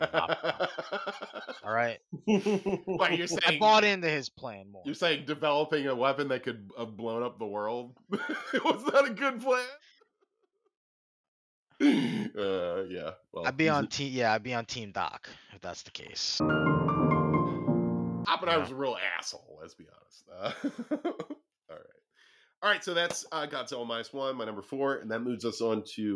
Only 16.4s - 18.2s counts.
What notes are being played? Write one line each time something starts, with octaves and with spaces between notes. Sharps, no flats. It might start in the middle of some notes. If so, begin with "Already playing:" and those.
Already playing: F1 D#2 D#3 A#3 D6 D#6
F6
F1 C6
D6
D#2 D#3 A#3
C6
A#1 C6
A#2 F3 A#3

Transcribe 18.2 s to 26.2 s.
you Oppenheimer's know? a real asshole. Let's be honest. Uh, all right. All right. So that's uh, Godzilla minus one, my number four, and that moves us on to